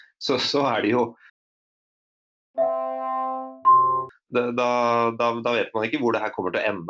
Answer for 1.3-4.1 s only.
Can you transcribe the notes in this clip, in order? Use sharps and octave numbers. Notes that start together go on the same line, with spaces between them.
C4 E5 F#5
F#2 C3 C6